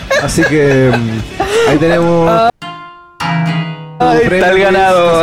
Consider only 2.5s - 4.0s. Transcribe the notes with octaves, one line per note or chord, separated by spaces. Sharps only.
F4
A#2 C#3 E3 B3 E4 A#4
D#3 G#4 B4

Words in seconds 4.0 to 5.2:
tu premio, está el ganador.